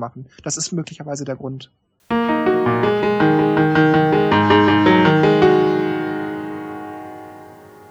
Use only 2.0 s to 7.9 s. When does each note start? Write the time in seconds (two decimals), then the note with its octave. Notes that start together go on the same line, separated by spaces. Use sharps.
2.10 A#3
2.28 D#4
2.46 F#4
2.66 A#2
2.83 G#3
3.03 G#3
3.20 D#3
3.39 G#3
3.57 D#3
3.75 D#3
3.94 D#3
4.12 G#3
4.32 G#2
4.50 G#2
4.68 G#2
4.86 F#3
5.05 D#3
5.23 G#3
5.42 F#4